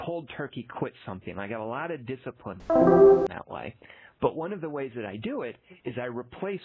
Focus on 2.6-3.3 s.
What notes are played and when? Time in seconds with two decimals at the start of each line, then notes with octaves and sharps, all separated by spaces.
2.70 E4
2.76 C4
2.81 F3
2.87 G4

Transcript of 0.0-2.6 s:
cold turkey quit something. I got a lot of discipline